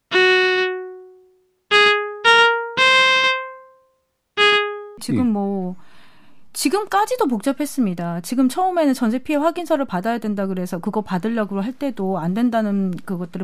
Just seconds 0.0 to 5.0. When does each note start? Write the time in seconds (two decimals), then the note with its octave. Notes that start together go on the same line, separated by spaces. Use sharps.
0.12 F#4
1.72 G#4
2.25 A#4
2.78 C5
4.38 G#4